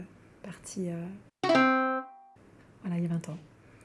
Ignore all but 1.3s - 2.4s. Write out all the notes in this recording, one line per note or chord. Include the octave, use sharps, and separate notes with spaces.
F#4
E4
C4